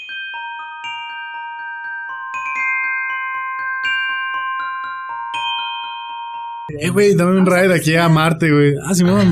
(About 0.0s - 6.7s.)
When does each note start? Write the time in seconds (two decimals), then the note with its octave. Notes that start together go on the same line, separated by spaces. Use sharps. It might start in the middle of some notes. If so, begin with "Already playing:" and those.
Already playing: D#7 G7
0.09 G6
0.34 A#5
0.59 D#6
0.84 A#5 D7 F7
1.10 G6
1.34 A#5
1.59 G6
1.84 G6
2.09 C6
2.34 C6 D#7
2.46 D7
2.55 G6 C7 D#7
2.84 G6
3.10 C6
3.35 C6
3.59 G6
3.84 G6 D7 F7
4.09 C6
4.34 C6
4.60 F6
4.84 F6
5.09 A#5
5.34 A#5 D#7 G7
5.59 F6
5.84 F6
6.09 A#5
6.34 A#5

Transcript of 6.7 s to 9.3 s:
eh, güey, dame un ride aquí a Marte, güey. Ah, Simón,